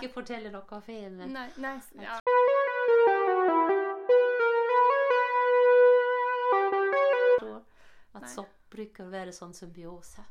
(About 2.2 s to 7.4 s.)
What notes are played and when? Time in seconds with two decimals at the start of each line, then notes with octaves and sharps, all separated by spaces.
2.27 B4
2.48 C#5
2.67 B4
2.88 A#4
3.07 G4
3.27 F#4
3.48 E4
3.69 G4
4.09 B4
4.40 A#4
4.69 B4
4.90 C#5
5.10 B4
6.52 G4
6.72 G4
6.93 C#5
7.13 B4